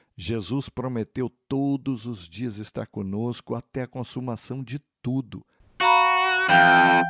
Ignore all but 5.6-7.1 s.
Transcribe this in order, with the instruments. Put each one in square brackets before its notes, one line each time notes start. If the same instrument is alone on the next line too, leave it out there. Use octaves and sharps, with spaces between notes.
[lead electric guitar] F#4 [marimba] F5 A#5 B5
[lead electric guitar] F2 [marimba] E3 F5 [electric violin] G5